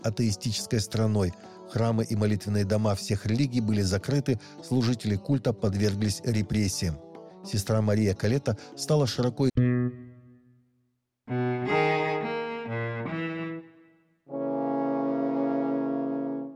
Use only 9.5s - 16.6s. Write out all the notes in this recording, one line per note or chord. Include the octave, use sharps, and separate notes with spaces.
B2
B2
D#3 G#4
A#3
A#2
E3
C#3 E3 A#3 C#4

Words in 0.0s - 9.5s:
атеистической страной– Храмы и молитвенные дома всех религий были закрыты, служители культа подверглись репрессиям. Сестра Мария Калета стала широко